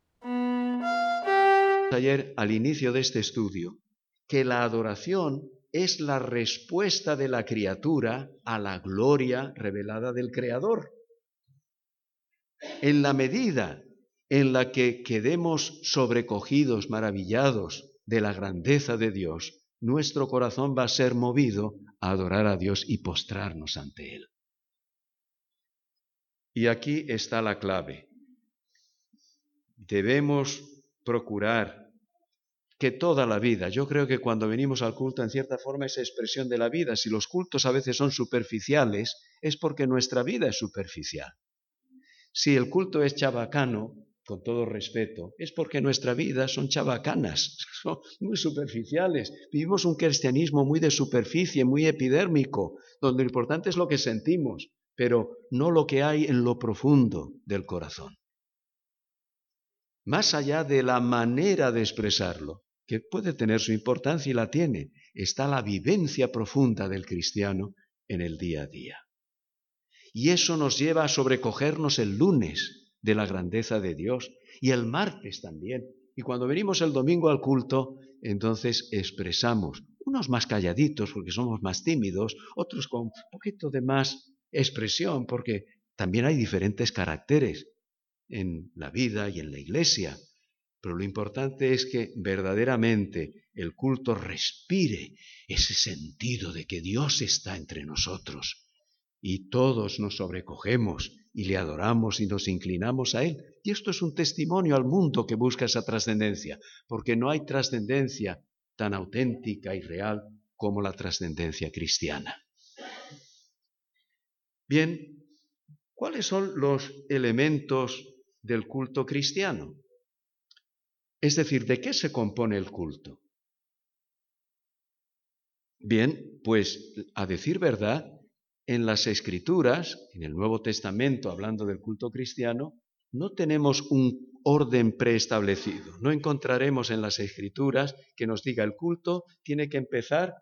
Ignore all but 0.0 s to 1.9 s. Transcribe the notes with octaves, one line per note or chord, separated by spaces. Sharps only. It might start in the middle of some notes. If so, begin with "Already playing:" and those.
B3
F5
G4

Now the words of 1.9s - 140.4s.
ayer al inicio de este estudio, que la adoración es la respuesta de la criatura a la gloria revelada del Creador. En la medida en la que quedemos sobrecogidos, maravillados de la grandeza de Dios, nuestro corazón va a ser movido a adorar a Dios y postrarnos ante Él. Y aquí está la clave. Debemos procurar que toda la vida, yo creo que cuando venimos al culto en cierta forma es expresión de la vida, si los cultos a veces son superficiales, es porque nuestra vida es superficial. Si el culto es chabacano, con todo respeto, es porque nuestra vida son chabacanas, son muy superficiales. Vivimos un cristianismo muy de superficie, muy epidérmico, donde lo importante es lo que sentimos, pero no lo que hay en lo profundo del corazón. Más allá de la manera de expresarlo, que puede tener su importancia y la tiene, está la vivencia profunda del cristiano en el día a día. Y eso nos lleva a sobrecogernos el lunes de la grandeza de Dios y el martes también. Y cuando venimos el domingo al culto, entonces expresamos, unos más calladitos porque somos más tímidos, otros con un poquito de más expresión porque también hay diferentes caracteres en la vida y en la iglesia. Pero lo importante es que verdaderamente el culto respire ese sentido de que Dios está entre nosotros y todos nos sobrecogemos y le adoramos y nos inclinamos a Él. Y esto es un testimonio al mundo que busca esa trascendencia, porque no hay trascendencia tan auténtica y real como la trascendencia cristiana. Bien, ¿cuáles son los elementos del culto cristiano? Es decir, ¿de qué se compone el culto? Bien, pues a decir verdad, en las escrituras, en el Nuevo Testamento, hablando del culto cristiano, no tenemos un orden preestablecido. No encontraremos en las escrituras que nos diga el culto tiene que empezar